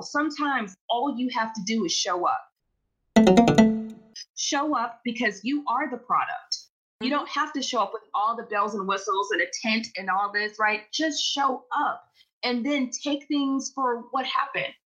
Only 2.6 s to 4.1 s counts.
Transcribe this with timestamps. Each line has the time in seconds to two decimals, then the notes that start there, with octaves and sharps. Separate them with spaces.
3.17 A3
3.27 F#3
3.37 A#3
3.48 D3
3.58 A3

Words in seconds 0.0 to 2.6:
Sometimes all you have to do is show up.